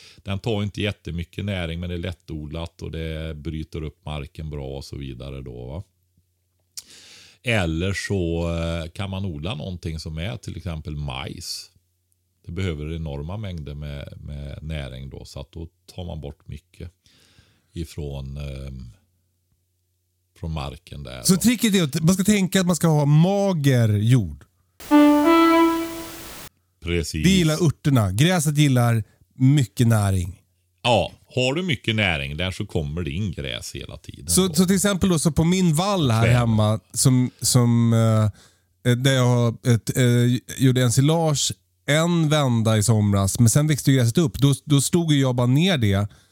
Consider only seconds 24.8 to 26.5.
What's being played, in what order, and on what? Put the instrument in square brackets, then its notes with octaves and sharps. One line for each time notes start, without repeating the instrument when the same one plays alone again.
[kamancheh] D4
E4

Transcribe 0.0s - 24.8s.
Den tar inte jättemycket näring men det är lättodlat och det bryter upp marken bra och så vidare då. Va? Eller så eh, kan man odla någonting som är till exempel majs. Det behöver enorma mängder med, med näring då så att då tar man bort mycket ifrån eh, från marken där. Så då. tricket är att man ska tänka att man ska ha mager jord.